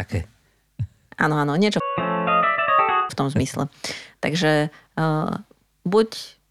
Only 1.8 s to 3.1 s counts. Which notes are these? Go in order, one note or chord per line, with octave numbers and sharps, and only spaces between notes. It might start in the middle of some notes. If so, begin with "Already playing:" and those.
Already playing: B4 C#5
F3 A3 C#4
D#5 F5
D5 E5
D5 E5
C#5 D#5
G4 A4
F#4 G#4